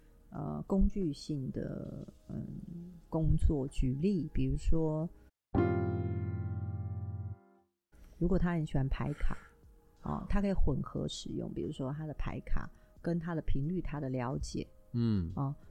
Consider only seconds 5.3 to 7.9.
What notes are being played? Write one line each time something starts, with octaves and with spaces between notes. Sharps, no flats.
F#2 A2 D#3 G3 C4 F4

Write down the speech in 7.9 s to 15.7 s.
如果他很喜欢排卡，哦，他可以混合使用。比如说，他的排卡跟他的频率，他的了解，嗯，哦，